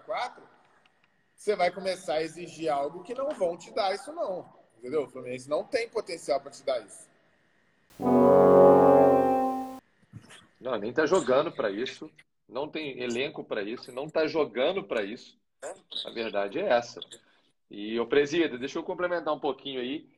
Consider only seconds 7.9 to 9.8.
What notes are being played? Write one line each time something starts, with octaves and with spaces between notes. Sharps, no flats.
F#2 C#3 F#3 B3
C4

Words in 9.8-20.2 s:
Não, nem tá jogando pra isso. Não tem elenco pra isso. Não tá jogando pra isso. A verdade é essa. E, ô Presida, deixa eu complementar um pouquinho aí.